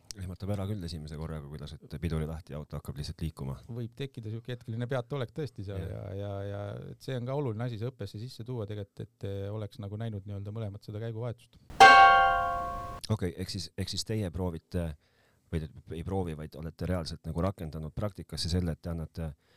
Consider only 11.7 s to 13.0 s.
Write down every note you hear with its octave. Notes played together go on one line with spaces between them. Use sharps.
C5 C#5 F5 G5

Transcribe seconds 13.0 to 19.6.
okei okay,, ehk siis, ehk siis teie proovite või ei proovi, vaid olete reaalselt nagu rakendanud praktikasse selle, et te annate